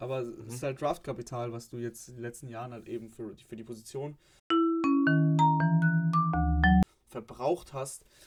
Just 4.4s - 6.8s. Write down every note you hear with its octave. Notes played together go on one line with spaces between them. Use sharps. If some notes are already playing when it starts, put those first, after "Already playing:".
E4
C#4
D#3
A#5
E3
F#6
D6
D2
F#3